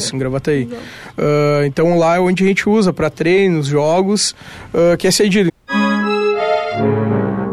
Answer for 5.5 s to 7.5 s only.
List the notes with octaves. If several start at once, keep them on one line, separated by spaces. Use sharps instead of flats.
G#3 C#4 B5 D#6 G#6
G#4 E6
A4 D#5 F5
D2 A2 C#3
C2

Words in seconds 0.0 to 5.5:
Isso, em Gravataí. Uh, então lá é onde a gente usa para treinos, jogos, uh, que é cedido.